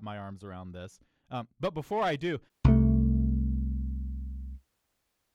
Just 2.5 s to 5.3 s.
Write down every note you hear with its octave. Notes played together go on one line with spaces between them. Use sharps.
C2 A3